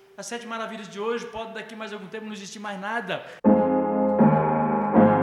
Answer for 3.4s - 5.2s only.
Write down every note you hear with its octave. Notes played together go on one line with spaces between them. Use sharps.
F2 F3 G#3 D#4
D#2 D#3 G#3
G#1 G#2 F3 G#3